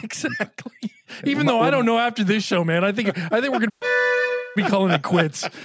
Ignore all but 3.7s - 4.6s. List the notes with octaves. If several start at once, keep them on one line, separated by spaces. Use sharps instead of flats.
B4 D5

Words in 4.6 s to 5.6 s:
to be calling it quits.